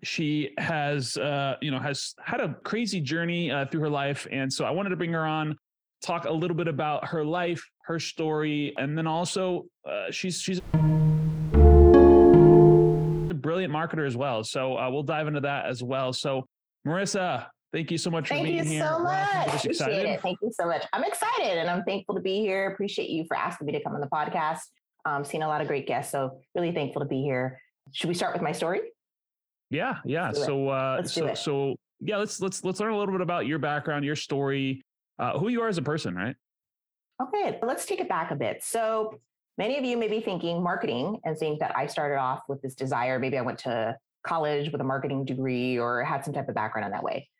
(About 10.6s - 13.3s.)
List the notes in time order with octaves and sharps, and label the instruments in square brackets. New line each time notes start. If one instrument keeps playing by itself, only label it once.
[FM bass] D#3
[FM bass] D2 [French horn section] G#3 F4 A4
[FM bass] C#4
D#3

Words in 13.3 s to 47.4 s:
a brilliant marketer as well. So uh, we'll dive into that as well. So Marissa, thank you so much Thank for being you here. so much. Appreciate excited. it. Thank you so much. I'm excited and I'm thankful to be here. Appreciate you for asking me to come on the podcast. Um, seen a lot of great guests, so really thankful to be here. Should we start with my story? Yeah, yeah. Let's do it. So uh Let's do so it. so yeah, let's let's let's learn a little bit about your background, your story, uh who you are as a person, right? Okay, let's take it back a bit. So many of you may be thinking marketing and think that I started off with this desire. Maybe I went to college with a marketing degree or had some type of background in that way.